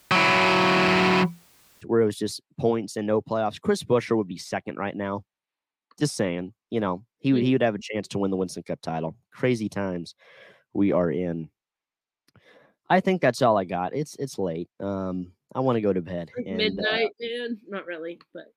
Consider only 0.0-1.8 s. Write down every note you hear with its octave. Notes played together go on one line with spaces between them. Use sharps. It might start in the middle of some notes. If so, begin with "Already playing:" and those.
F#3 E4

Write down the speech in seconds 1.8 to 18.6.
where it was just points and no playoffs, Chris Buescher would be second right now. Just saying, you know, he would he would have a chance to win the Winston Cup title. Crazy times we are in. I think that's all I got. It's it's late. Um, I want to go to bed. And, uh, midnight, man. Not really, but